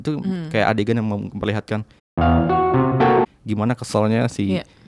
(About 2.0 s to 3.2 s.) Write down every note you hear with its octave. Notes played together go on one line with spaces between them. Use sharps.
E2 F5
F#4
C3
A#3 F#4 A4 G5 A5